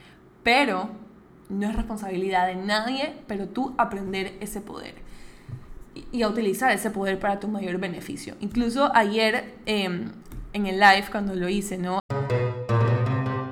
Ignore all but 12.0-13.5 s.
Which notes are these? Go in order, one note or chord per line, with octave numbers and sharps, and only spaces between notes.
C#3
B2
A#2
C3
B2
C3
C3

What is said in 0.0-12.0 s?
Pero no es responsabilidad de nadie, pero tú aprender ese poder y a utilizar ese poder para tu mayor beneficio. Incluso ayer em, en el live cuando lo hice, ¿no?